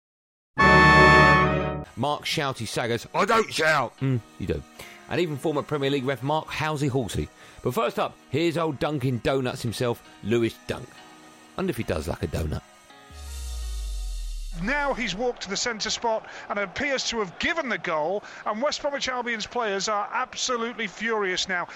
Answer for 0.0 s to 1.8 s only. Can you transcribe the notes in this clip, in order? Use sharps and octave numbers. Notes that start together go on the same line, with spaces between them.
D2 D3 D#3 F#3 D#5 A5 C#6